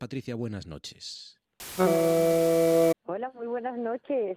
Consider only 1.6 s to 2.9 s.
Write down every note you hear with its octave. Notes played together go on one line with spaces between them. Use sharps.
F#3
E3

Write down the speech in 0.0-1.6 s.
Patricia, buenas noches.